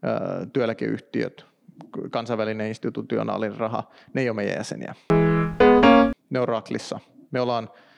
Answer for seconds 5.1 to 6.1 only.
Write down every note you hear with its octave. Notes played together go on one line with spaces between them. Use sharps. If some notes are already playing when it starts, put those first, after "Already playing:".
Already playing: E3 G#3
G#3 B3
A#3 C#4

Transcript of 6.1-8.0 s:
Ne on Raklissa. Me ollaan